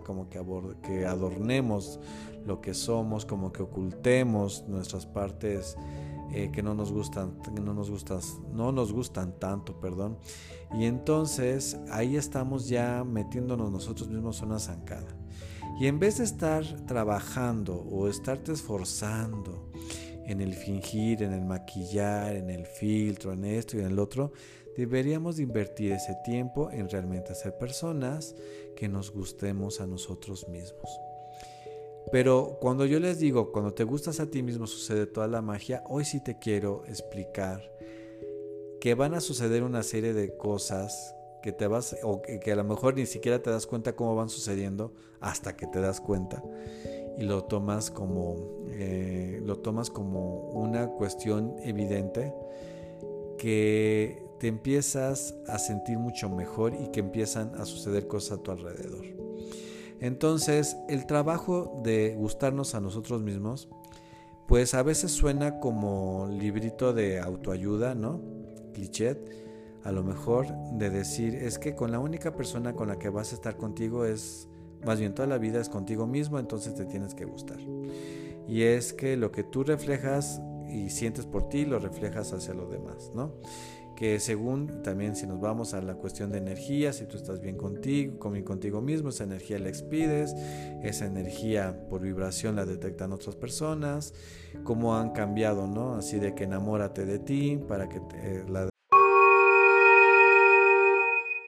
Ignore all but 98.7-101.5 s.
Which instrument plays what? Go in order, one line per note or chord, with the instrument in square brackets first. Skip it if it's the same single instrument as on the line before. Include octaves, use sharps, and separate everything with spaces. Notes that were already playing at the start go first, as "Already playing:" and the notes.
[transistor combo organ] G4 [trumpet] A#4 [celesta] C#6 [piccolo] D#7